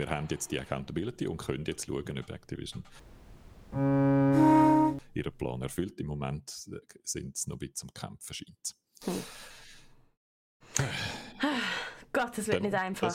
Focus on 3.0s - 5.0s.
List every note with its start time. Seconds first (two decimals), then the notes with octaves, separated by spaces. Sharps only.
3.75 C#3
4.34 D#4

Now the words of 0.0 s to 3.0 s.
Wir haben jetzt die Accountability und können jetzt schauen, ob Activision